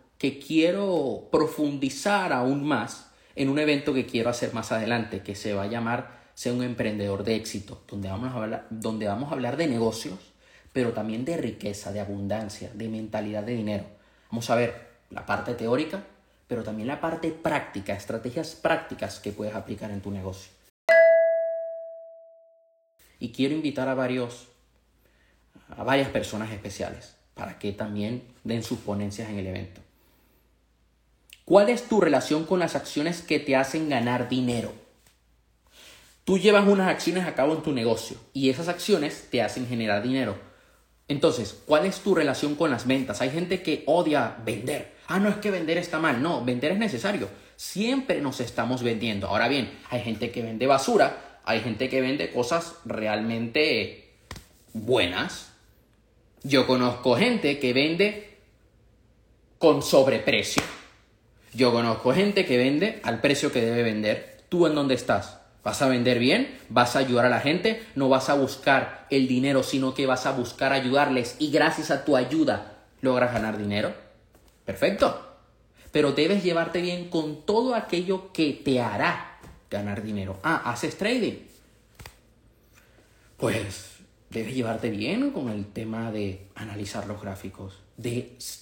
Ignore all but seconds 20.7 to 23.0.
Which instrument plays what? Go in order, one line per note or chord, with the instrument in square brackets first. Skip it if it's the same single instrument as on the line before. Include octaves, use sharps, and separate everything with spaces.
[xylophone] E5 G#6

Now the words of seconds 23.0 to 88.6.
Y quiero invitar a varios a varias personas especiales para que también den sus ponencias en el evento. ¿Cuál es tu relación con las acciones que te hacen ganar dinero? Tú llevas unas acciones a cabo en tu negocio y esas acciones te hacen generar dinero. Entonces, ¿cuál es tu relación con las ventas? Hay gente que odia vender. Ah, no es que vender está mal. No, vender es necesario. Siempre nos estamos vendiendo. Ahora bien, hay gente que vende basura, hay gente que vende cosas realmente buenas. Yo conozco gente que vende con sobreprecio. Yo conozco gente que vende al precio que debe vender. ¿Tú en dónde estás? ¿Vas a vender bien? ¿Vas a ayudar a la gente? No vas a buscar el dinero, sino que vas a buscar ayudarles y gracias a tu ayuda logras ganar dinero. Perfecto. Pero debes llevarte bien con todo aquello que te hará ganar dinero. Ah, haces trading. Pues debes llevarte bien con el tema de analizar los gráficos, de